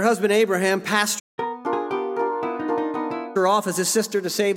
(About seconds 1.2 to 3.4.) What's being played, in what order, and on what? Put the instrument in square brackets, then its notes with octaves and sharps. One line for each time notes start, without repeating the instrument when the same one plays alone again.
[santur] B3 [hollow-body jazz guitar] A#4
[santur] D4 F4 A#4
[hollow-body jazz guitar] G#4
[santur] B3 [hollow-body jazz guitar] G4
[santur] D4 F4 A#4
[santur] B3 [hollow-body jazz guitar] E4
[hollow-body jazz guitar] D#4
[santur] D4 F4 A#4
[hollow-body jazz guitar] D#4
[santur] B3 [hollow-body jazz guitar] D#4
[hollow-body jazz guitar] E4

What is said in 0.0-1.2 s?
her husband Abraham passed